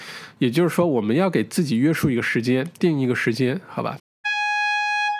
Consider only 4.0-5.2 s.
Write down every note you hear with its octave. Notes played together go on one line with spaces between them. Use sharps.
G#5